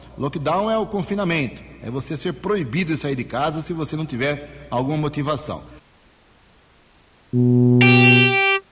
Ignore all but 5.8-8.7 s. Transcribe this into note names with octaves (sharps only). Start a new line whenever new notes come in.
B2
G4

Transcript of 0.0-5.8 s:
Lockdown é o confinamento, é você ser proibido de sair de casa se você não tiver alguma motivação.